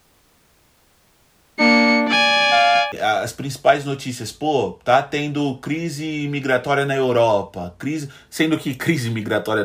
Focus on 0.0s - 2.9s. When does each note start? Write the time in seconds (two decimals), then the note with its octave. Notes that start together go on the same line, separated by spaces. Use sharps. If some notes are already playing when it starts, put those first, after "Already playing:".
1.59 A#3 D4 C#7
2.07 D5 G#5
2.52 F5